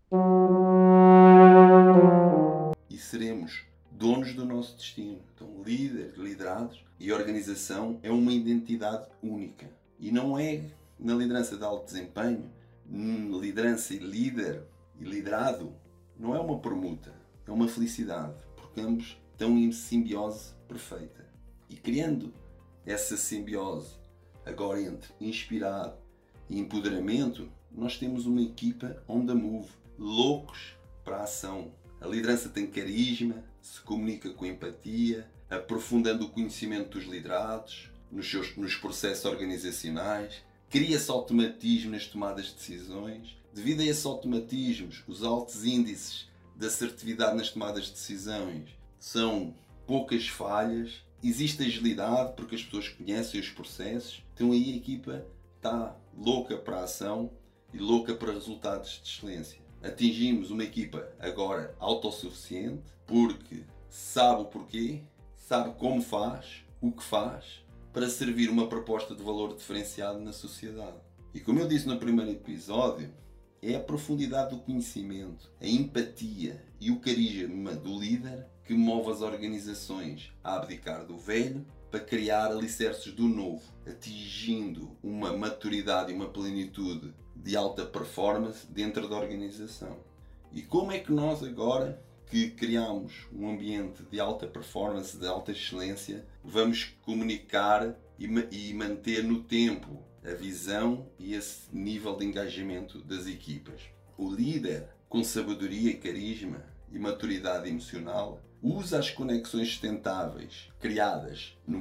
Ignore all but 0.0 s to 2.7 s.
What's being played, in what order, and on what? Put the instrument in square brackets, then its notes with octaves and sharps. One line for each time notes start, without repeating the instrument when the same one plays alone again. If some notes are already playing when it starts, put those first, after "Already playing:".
[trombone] F#3
F#3
F3
D#3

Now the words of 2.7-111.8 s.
e seremos donos do nosso destino. Então, líderes, liderados e organização é uma identidade única. E não é na liderança de alto desempenho, liderança e líder e liderado, não é uma permuta, é uma felicidade, porque ambos estão em simbiose perfeita. E criando essa simbiose agora entre inspirado e empoderamento, nós temos uma equipa on the move, loucos para a ação. A liderança tem carisma, se comunica com empatia, aprofundando o conhecimento dos liderados, nos, seus, nos processos organizacionais, cria-se automatismo nas tomadas de decisões. Devido a esses automatismos, os altos índices de assertividade nas tomadas de decisões são poucas falhas, existe agilidade porque as pessoas conhecem os processos, então aí a equipa está louca para a ação e louca para resultados de excelência. Atingimos uma equipa agora autossuficiente porque sabe o porquê, sabe como faz, o que faz, para servir uma proposta de valor diferenciado na sociedade. E como eu disse no primeiro episódio, é a profundidade do conhecimento, a empatia e o carisma do líder que move as organizações a abdicar do velho para criar alicerces do novo, atingindo uma maturidade e uma plenitude de alta performance dentro da organização. E como é que nós agora que criamos um ambiente de alta performance, de alta excelência, vamos comunicar e, e manter no tempo a visão e esse nível de engajamento das equipas. O líder, com sabedoria e carisma e maturidade emocional, usa as conexões sustentáveis criadas no